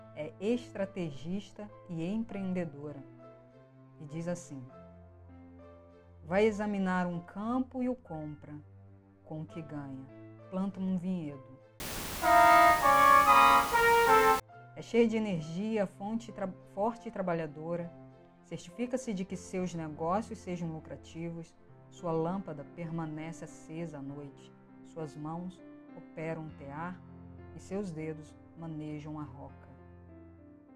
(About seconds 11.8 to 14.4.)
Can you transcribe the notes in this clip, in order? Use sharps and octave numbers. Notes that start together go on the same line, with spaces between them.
D#4 E4 F5
C#4 D5 G#5 C#6
A#3 C#4 B5 D#6
A#4
C4 A4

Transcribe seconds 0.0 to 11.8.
é estrategista e empreendedora. E diz assim: Vai examinar um campo e o compra, com o que ganha. Planta um vinhedo.